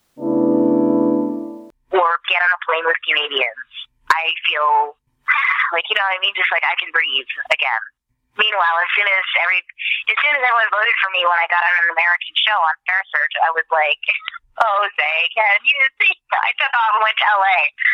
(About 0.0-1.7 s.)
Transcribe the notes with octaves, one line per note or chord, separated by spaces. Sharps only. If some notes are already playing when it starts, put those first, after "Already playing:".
C#3 A3 B3 D4 E4